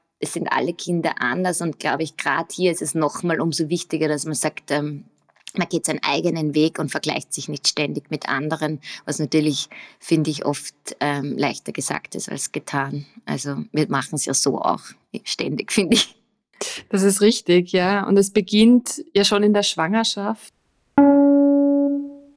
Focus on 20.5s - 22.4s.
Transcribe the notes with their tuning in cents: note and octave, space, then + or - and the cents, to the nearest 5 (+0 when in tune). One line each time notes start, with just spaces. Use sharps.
C#4 +35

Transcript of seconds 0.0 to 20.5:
es sind alle Kinder anders und glaube ich, gerade hier ist es nochmal umso wichtiger, dass man sagt, ähm, man geht seinen eigenen Weg und vergleicht sich nicht ständig mit anderen, was natürlich, finde ich, oft ähm, leichter gesagt ist als getan. Also wir machen es ja so auch ständig, finde ich. Das ist richtig, ja. Und es beginnt ja schon in der Schwangerschaft.